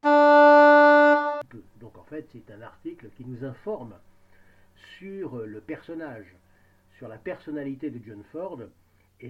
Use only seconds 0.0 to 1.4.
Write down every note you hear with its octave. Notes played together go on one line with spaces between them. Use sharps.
D4